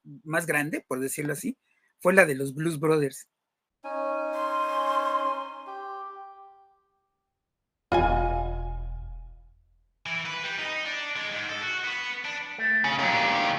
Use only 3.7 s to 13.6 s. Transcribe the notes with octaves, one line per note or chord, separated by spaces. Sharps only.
C#4 D#4 G#5
C6
G4
E1 F4 D#5 G#5
E3
B4
G3
D#4
D4
G#3
G#2
A4
F#4
B3
D4
A3
C#3 C#4
A#2 D#3 F#3 F5
D4 G4